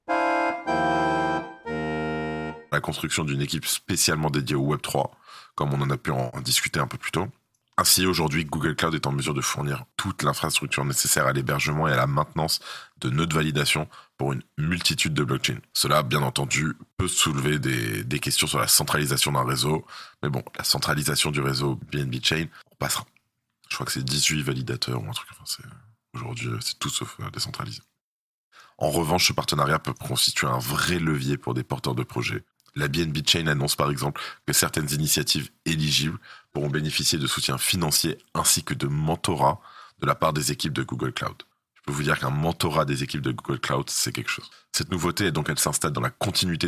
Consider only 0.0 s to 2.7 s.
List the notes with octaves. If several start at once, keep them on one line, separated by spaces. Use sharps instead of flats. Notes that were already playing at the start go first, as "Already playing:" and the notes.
D4 E4 C5 F5 G#5
D#2 F3 A#3 E4 G5 G6
D#2 A#4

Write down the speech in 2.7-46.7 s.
la construction d'une équipe spécialement dédiée au Web3, comme on en a pu en discuter un peu plus tôt. Ainsi, aujourd'hui, Google Cloud est en mesure de fournir toute l'infrastructure nécessaire à l'hébergement et à la maintenance de nœuds de validation pour une multitude de blockchains. Cela, bien entendu, peut soulever des, questions sur la centralisation d'un réseau, mais bon, la centralisation du réseau BNB Chain, on passera. Je crois que c'est 18 validateurs ou un truc. Aujourd'hui, c'est tout sauf euh, décentralisé. En revanche, ce partenariat peut constituer un vrai levier pour des porteurs de projets. La BNB Chain annonce par exemple que certaines initiatives éligibles pourront bénéficier de soutien financier ainsi que de mentorat de la part des équipes de Google Cloud. Je peux vous dire qu'un mentorat des équipes de Google Cloud, c'est quelque chose. Cette nouveauté donc elle s'installe dans la continuité